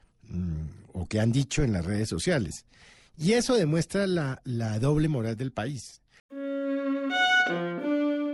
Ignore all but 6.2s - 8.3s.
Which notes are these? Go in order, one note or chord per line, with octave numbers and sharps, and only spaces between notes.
C#4
F#5
F3
D4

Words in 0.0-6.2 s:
mm, o que han dicho en las redes sociales. Y eso demuestra la, la doble moral del país